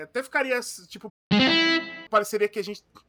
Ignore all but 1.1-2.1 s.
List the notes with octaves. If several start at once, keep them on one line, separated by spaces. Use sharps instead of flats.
G#3
C4
E4